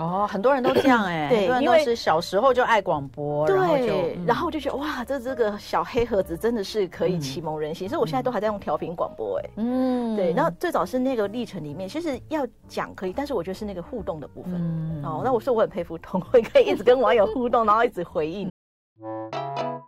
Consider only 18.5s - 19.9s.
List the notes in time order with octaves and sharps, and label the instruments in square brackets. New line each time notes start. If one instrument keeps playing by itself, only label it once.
[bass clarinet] A2
[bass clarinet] C#3 [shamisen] E4 F#4 G4
[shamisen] B3 E4 B4